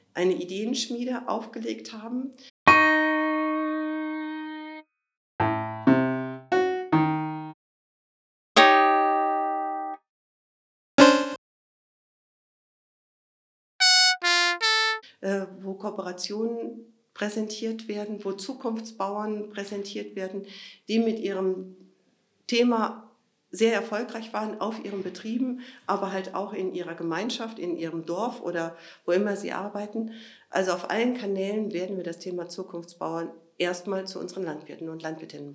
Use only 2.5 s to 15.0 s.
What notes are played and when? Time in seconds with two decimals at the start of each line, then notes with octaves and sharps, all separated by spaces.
2.68 D#4 C#6 D#7
5.40 A2
5.87 C3
6.52 F#4
6.92 D#3
8.56 D#4 G4 C#5 D#6
10.98 C#4 D4 C5
13.81 F#5
14.23 F4
14.62 A4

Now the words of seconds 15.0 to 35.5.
äh, wo Kooperationen präsentiert werden, wo Zukunftsbauern präsentiert werden, die mit ihrem Thema sehr erfolgreich waren auf ihren Betrieben, aber halt auch in ihrer Gemeinschaft, in ihrem Dorf oder wo immer sie arbeiten. Also auf allen Kanälen werden wir das Thema Zukunftsbauern erstmal zu unseren Landwirten und Landwirtinnen